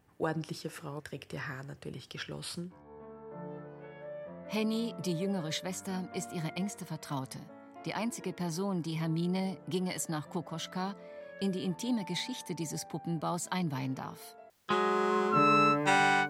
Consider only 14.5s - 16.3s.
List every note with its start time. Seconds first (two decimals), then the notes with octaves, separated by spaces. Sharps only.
14.70 F#3 G#3
15.33 D3 E6
15.87 G3 F#5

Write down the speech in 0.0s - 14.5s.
ordentliche Frau trägt ihr Haar natürlich geschlossen. Henny, die jüngere Schwester, ist ihre engste Vertraute. Die einzige Person, die Hermine, ginge es nach Kokoschka, in die intime Geschichte dieses Puppenbaus einweihen darf.